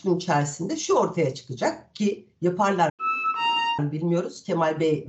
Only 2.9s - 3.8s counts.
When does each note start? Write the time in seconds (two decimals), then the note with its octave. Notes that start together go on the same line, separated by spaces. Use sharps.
3.01 E6
3.37 A#5